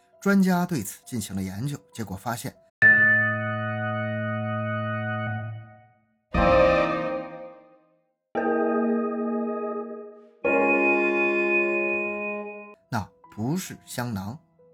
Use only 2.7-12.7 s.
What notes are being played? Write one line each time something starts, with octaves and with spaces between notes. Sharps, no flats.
A2 D#5 F#5 A6
E3 A#3 C4 D#4 E4 C5 D5 D#5
A#3 G#4 A#4 D#5
G#3 C#4 F4 A#4 C#5 D#7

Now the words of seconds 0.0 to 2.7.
专家对此进行了研究，结果发现